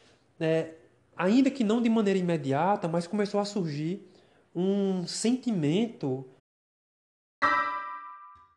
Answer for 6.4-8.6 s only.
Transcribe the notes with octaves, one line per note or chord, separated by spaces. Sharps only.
B5 D6 E6 G6 A#6 B6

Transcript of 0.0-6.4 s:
né, ainda que não de maneira imediata, mas começou a surgir um sentimento